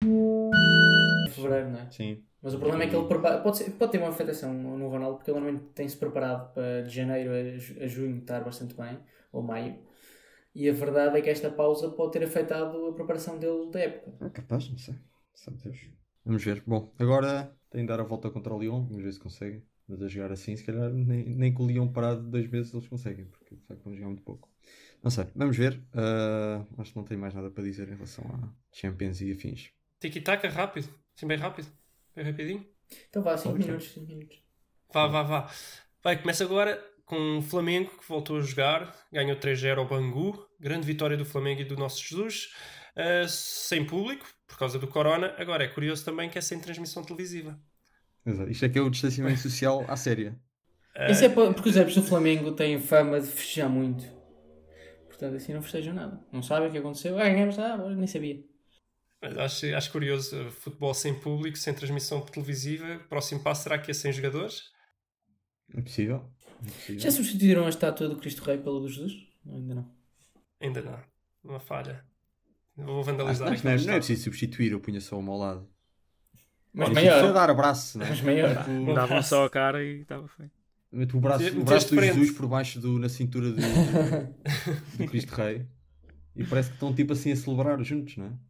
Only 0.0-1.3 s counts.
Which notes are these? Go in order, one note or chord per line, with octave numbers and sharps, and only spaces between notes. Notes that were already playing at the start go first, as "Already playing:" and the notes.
A3
E3 G3 F#6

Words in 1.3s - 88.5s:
fevereiro, não é? Sim. Mas o problema é que ele prepara- pode, ser- pode ter uma afetação no Ronaldo, porque ele normalmente tem-se preparado para de janeiro a, ju- a junho estar bastante bem, ou maio. E a verdade é que esta pausa pode ter afetado a preparação dele da época. É capaz, não sei. Sabe Deus. Vamos ver. Bom, agora tem de dar a volta contra o Lyon, vamos ver se conseguem. Mas a jogar assim, se calhar nem, nem com o Lyon parado dois meses eles conseguem, porque de facto vão jogar muito pouco. Não sei, vamos ver. Ah, acho que não tenho mais nada para dizer em relação a Champions e afins. Tiki-taka rápido, assim bem rápido, bem rapidinho. Então vá, 5 Ok. minutos, 5 minutos. Vá, vá, vá. Vai, começa agora com o Flamengo que voltou a jogar, ganhou 3-0 ao Bangu, grande vitória do Flamengo e do Nosso Jesus, ah, sem público, por causa do Corona. Agora é curioso também que é sem transmissão televisiva. Exato. Isto é que é o distanciamento social à séria. Isso é po- porque os adeptos do Flamengo têm fama de festejar muito. Portanto, assim não festejam nada. Não sabem o que aconteceu. Ah, ganhamos, ah, agora nem sabia. Acho, acho curioso, uh, futebol sem público, sem transmissão televisiva. Próximo passo será que é sem jogadores? É possível. É possível. Já substituíram a estátua do Cristo Rei pela do Jesus? Não, ainda não. Ainda não. Uma falha. Vou vandalizar não, aqui. não, é- não é preciso substituir, eu punha só uma ao lado. Mas Olha, Só maior. dar abraço, não é? Mas maior. Tipo, Davam só a cara e estava. Mete o braço, o braço do Jesus por baixo do, na cintura do, do Cristo Rei e parece que estão tipo assim a celebrar juntos, não é?